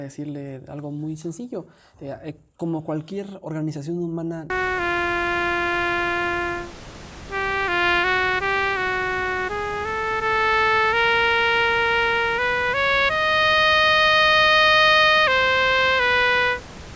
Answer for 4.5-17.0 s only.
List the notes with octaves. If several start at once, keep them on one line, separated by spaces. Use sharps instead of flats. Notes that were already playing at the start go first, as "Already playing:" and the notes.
Already playing: F#4
F4
G4
F4
F#4
G4
F#4
G#4
A4
A4
A#4
B4
C#5
D#5
C5
B4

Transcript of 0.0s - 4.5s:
decirle algo muy sencillo. Eh, eh, como cualquier organización humana